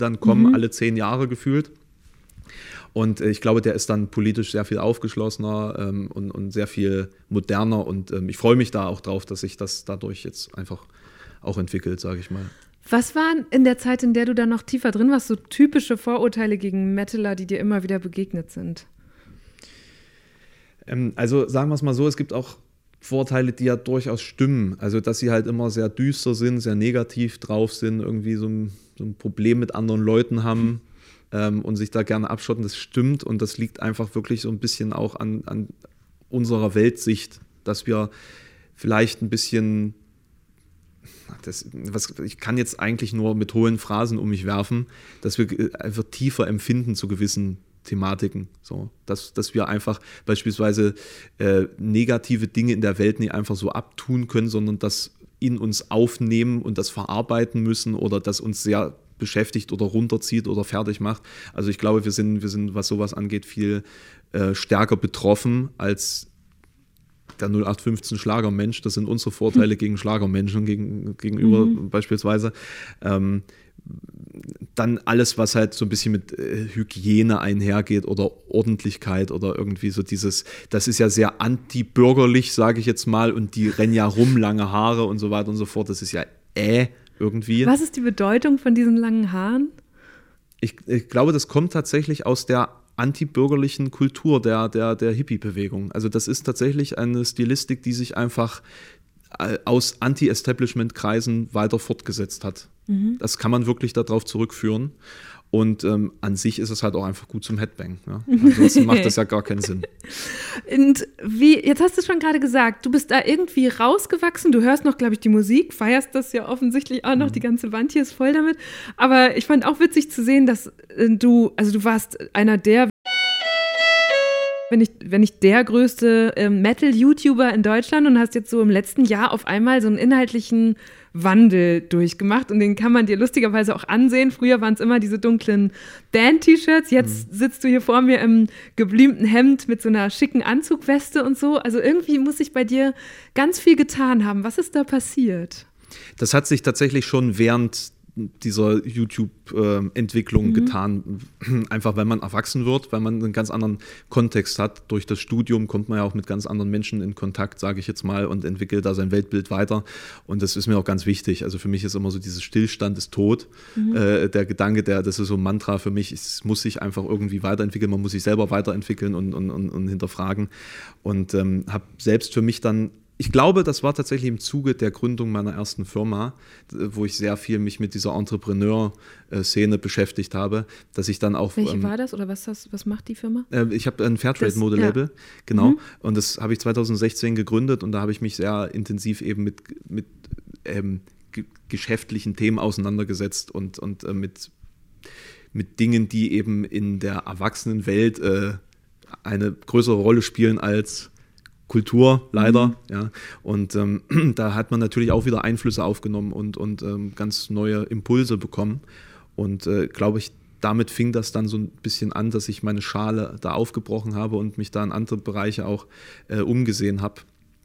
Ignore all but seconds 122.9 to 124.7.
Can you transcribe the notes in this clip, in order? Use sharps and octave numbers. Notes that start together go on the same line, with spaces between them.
F#5
E5
E5
C#5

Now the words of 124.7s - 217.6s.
wenn nicht, wenn nicht der größte ähm, Metal-YouTuber in Deutschland und hast jetzt so im letzten Jahr auf einmal so einen inhaltlichen Wandel durchgemacht und den kann man dir lustigerweise auch ansehen. Früher waren es immer diese dunklen Band-T-Shirts, jetzt sitzt du hier vor mir im geblümten Hemd mit so einer schicken Anzugweste und so. Also irgendwie muss sich bei dir ganz viel getan haben. Was ist da passiert? Das hat sich tatsächlich schon während dieser YouTube-Entwicklung getan. Einfach weil man erwachsen wird, weil man einen ganz anderen Kontext hat. Durch das Studium kommt man ja auch mit ganz anderen Menschen in Kontakt, sage ich jetzt mal, und entwickelt da sein Weltbild weiter. Und das ist mir auch ganz wichtig. Also für mich ist immer so dieses Stillstand ist tot. Äh, der Gedanke, der, das ist so ein Mantra für mich, es muss sich einfach irgendwie weiterentwickeln, man muss sich selber weiterentwickeln und, und, und, und hinterfragen. Und ähm, habe selbst für mich dann ich glaube, das war tatsächlich im Zuge der Gründung meiner ersten Firma, wo ich sehr viel mich mit dieser Entrepreneur-Szene beschäftigt habe, dass ich dann auch. Welche ähm, war das oder was, das, was macht die Firma? äh, Ich habe ein Fairtrade-Modelabel, genau. Und das habe ich 2016 gegründet und da habe ich mich sehr intensiv eben mit, mit ähm, ge geschäftlichen Themen auseinandergesetzt und, und äh, mit, mit Dingen, die eben in der Erwachsenenwelt äh, eine größere Rolle spielen als Kultur, leider. Ja. Und ähm, da hat man natürlich auch wieder Einflüsse aufgenommen und, und ähm, ganz neue Impulse bekommen. Und äh, glaube ich, damit fing das dann so ein bisschen an, dass ich meine Schale da aufgebrochen habe und mich da in andere Bereiche auch äh, umgesehen habe.